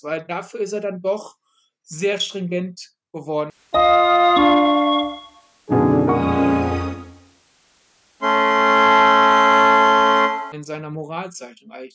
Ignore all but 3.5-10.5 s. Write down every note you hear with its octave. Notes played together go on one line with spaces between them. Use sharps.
F4 D#5 F5 D#6
D4 C#6
F#2 B2 D3 D#3 G#4
F2 A#2 G#3 C#4 A#4 F#5 C#6 D#6
A3 C#4 C6